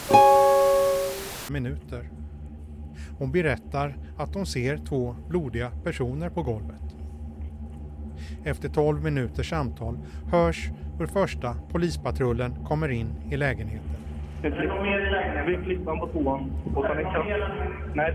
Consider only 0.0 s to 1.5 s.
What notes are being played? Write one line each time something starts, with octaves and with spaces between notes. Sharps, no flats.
G4 C#5 G#5